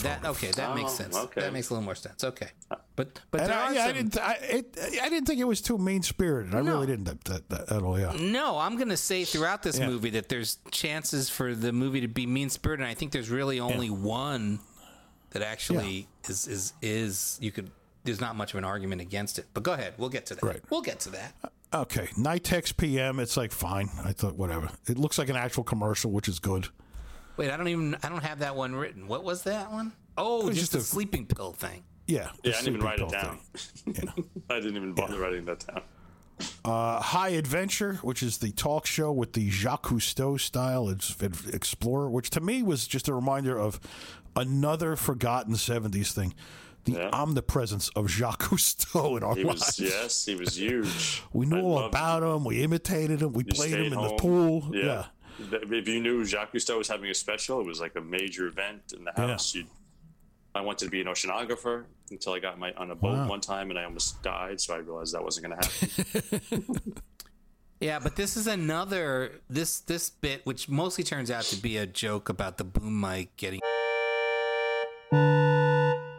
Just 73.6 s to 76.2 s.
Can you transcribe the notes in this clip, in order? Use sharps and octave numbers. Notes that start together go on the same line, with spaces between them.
A#4 D5 G5
D3 B4 A5 A#5